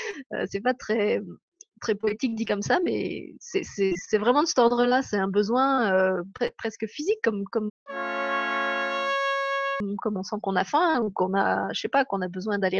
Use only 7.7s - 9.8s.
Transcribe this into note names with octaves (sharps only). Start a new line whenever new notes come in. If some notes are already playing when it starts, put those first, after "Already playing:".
A3 C#4 F4 C#5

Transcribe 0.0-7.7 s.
Euh, c'est pas très très poétique dit comme ça, mais c'est vraiment de cet ordre-là. C'est un besoin euh, pre presque physique, comme